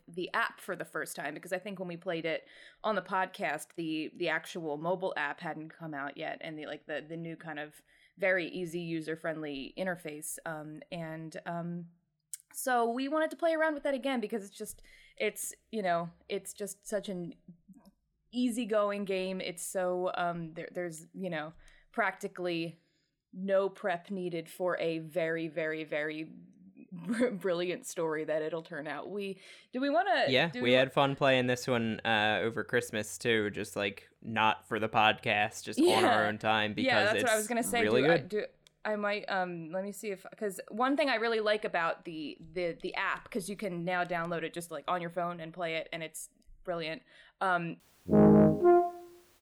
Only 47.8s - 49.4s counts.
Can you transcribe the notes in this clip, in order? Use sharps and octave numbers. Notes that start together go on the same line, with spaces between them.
F2 D#3 G#3
F4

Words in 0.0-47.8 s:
the app for the first time because I think when we played it on the podcast, the the actual mobile app hadn't come out yet, and the like the the new kind of very easy user friendly interface. Um, and um, so we wanted to play around with that again because it's just it's you know it's just such an easygoing game. It's so um, there, there's you know practically no prep needed for a very very very brilliant story that it'll turn out. We do we want to? Yeah, we had fun playing this one uh, over Christmas too. Just like not for the podcast, just yeah. on our own time because yeah, that's what I was gonna say. Really do, good. I, do, I might um let me see if because one thing I really like about the the the app because you can now download it just like on your phone and play it and it's brilliant. Um,